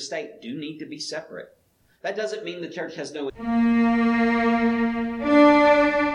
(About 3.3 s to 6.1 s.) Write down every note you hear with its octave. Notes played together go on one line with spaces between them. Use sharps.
A#3
D4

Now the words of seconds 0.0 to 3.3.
state do need to be separate. That doesn't mean the church has no